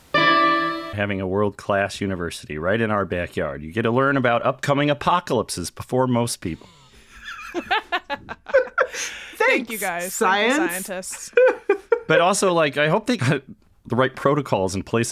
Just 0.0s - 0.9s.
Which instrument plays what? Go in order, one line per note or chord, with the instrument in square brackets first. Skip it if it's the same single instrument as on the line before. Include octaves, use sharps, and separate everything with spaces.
[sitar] E4 D5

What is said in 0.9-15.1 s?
having a world class university right in our backyard. You get to learn about upcoming apocalypses before most people. Thank you guys, Thank you, scientists. But also, like, I hope they got the right protocols in place